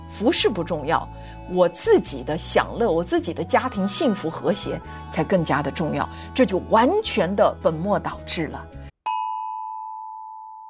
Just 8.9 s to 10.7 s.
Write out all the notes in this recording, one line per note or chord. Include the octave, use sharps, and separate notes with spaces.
A5 B5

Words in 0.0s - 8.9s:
服侍不重要，我自己的享乐，我自己的家庭幸福和谐才更加的重要。这就完全的本末倒置了，